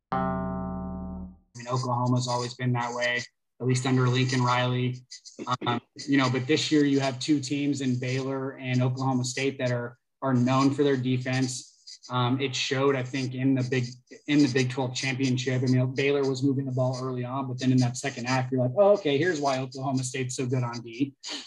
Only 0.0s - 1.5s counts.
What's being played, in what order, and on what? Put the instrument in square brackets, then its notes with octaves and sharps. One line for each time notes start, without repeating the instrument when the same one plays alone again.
[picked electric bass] D#1 G#1 F#3 [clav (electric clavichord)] C3